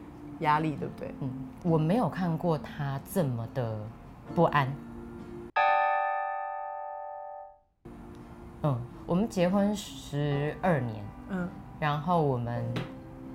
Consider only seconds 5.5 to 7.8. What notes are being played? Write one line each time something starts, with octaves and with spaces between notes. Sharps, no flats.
D5 F#5 G5 A5 D#6 G#6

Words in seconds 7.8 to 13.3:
嗯，我们结婚十二年，嗯，然后我们